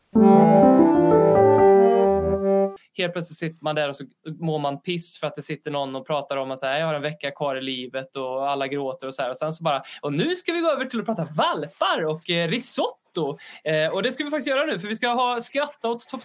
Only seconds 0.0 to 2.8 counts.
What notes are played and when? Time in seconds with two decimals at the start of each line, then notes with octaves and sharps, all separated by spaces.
0.15 G3 A3
0.31 E3
0.47 G3
0.62 E3 C4
0.79 D4 E4
0.95 E3 F4
1.10 G3 A4
1.26 A2
1.35 G4
1.43 D4
1.58 G3 G4
1.74 A#3
1.91 G3
2.06 E2
2.22 G3
2.38 G3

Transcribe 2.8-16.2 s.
helt plötsligt sitter man där och så mår man piss för att det sitter någon och pratar om att så här, jag har en vecka kvar i livet och alla gråter och så här. Och sen så bara, och nu ska vi gå över till att prata valpar och eh, risotto. Eh, och det ska vi faktiskt göra nu för vi ska ha skratta åt topp